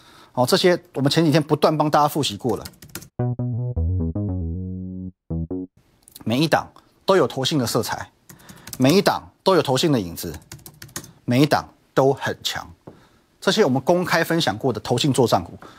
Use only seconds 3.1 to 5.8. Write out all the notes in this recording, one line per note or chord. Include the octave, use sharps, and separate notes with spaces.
B2
B2
A2
B2
E2
F#2
E2
G#2
F#2
E2
F#2
E2
F#2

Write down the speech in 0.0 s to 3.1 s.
哦，这些我们前几天不断帮大家复习过了，